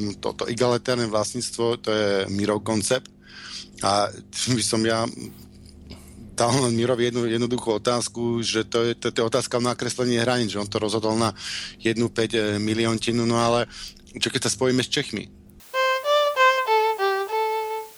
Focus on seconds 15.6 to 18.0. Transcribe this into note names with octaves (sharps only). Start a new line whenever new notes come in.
C5
D5
C5
A4
G4
A4